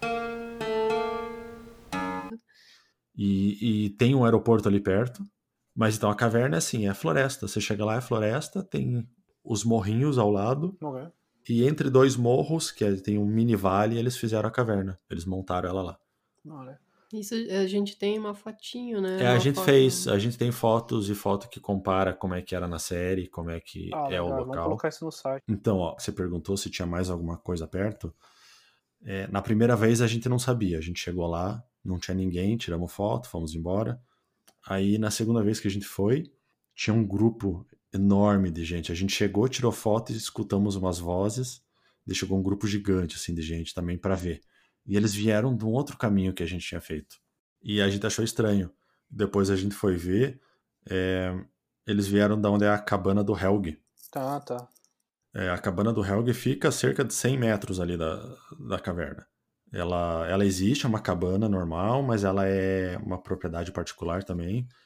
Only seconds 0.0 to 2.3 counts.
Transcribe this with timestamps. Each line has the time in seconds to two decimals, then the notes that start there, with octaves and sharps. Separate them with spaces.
0.02 A#3
0.61 A3
0.90 A#3
1.92 F#2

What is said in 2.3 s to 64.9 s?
Bem e, e, tem um aeroporto ali perto, mas então a caverna é assim, é floresta. Você chega lá, é floresta, tem os morrinhos ao lado, okay. E entre dois morros, que é, tem um mini vale, eles fizeram a caverna. Eles montaram ela lá. Olha. Isso a gente tem uma fotinho, né? É, a gente foto... fez, a gente tem fotos e foto que compara como é que era na série, como é que ah, é legal, o local. Vamos colocar isso no site. Então, ó, você perguntou se tinha mais alguma coisa perto. É, na primeira vez a gente não sabia, a gente chegou lá, não tinha ninguém, tiramos foto, fomos embora. Aí na segunda vez que a gente foi, tinha um grupo enorme de gente. A gente chegou, tirou foto e escutamos umas vozes. E chegou um grupo gigante assim de gente também para ver. E eles vieram de um outro caminho que a gente tinha feito. E a gente achou estranho. Depois a gente foi ver, é, eles vieram da onde é a cabana do Helg. Tá, tá. É, a cabana do Helg fica a cerca de 100 metros ali da, da caverna. Ela, ela existe, é uma cabana normal, mas ela é uma propriedade particular também.